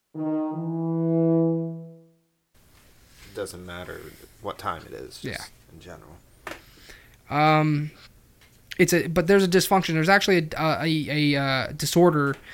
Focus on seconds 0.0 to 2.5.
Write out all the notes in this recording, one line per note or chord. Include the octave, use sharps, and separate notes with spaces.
D#3
E3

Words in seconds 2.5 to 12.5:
It doesn't matter what time it is. Just Yeah. In general. Um, it's a but there's a dysfunction. There's actually a a, a uh, disorder